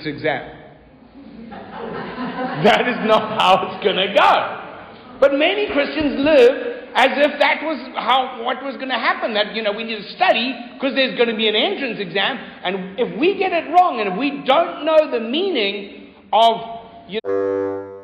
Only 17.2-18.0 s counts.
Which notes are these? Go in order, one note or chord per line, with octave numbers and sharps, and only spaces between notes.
G2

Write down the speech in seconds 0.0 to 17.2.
exam. that is not how it's going to go. But many Christians live as if that was how what was going to happen. That you know we need to study because there's going to be an entrance exam, and if we get it wrong, and if we don't know the meaning of you